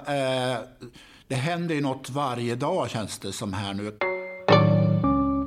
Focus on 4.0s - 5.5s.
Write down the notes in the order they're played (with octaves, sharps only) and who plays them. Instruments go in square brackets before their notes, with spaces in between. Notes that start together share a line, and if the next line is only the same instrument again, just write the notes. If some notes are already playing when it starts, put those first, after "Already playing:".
[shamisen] F#3 [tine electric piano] C7
[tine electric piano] A2 D#3 F#3 [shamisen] D3 C#5 D5
[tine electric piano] C#2 C#4 D6